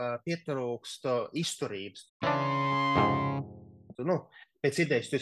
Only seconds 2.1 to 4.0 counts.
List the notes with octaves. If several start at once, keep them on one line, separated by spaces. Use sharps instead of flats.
C#3 E3 C#4 D4 C6
F2 G#2 C3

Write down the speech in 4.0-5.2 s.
Tu, nu, pēc idejas, tu